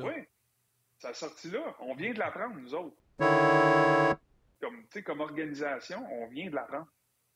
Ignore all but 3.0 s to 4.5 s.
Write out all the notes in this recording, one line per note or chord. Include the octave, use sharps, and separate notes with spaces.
D3 D#3 E4 C#5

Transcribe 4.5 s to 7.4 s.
Comme, comme organisation, on vient de l'apprendre.